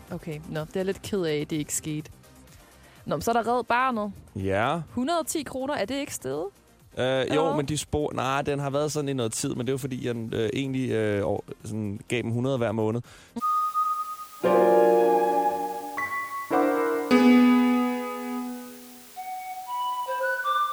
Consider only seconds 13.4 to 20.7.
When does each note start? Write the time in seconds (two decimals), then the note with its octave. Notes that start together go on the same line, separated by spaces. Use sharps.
13.41 D#6
14.44 F#3 D4 F4 A#4 C5 D5 G#5
15.97 C#6 B6
16.50 D4 E4 A#4 C5 F#5 D6
17.11 B3 G#4
19.16 F#5
19.67 B5
20.07 C5
20.22 F#6
20.44 D6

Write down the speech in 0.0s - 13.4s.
Okay, nå, det er lidt ked af, at det ikke skete. Nå, men så er der Red Barnet. Ja. 110 kroner, er det ikke stedet? Øh, jo, men de spor... Nej, den har været sådan i noget tid, men det var fordi, jeg øh, egentlig øh, sådan, gav dem 100 hver måned. Mm-hmm.